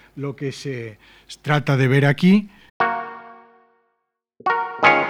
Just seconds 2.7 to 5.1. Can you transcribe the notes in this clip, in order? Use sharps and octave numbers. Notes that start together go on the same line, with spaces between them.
A#3 F#4
F#4 A#4
D#3 G#3 C#4 F4 C#5